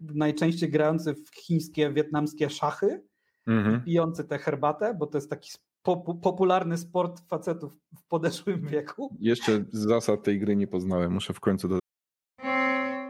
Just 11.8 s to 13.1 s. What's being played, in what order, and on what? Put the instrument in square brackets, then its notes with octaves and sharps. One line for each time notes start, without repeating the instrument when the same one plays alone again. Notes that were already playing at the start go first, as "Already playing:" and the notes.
[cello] C4 C#5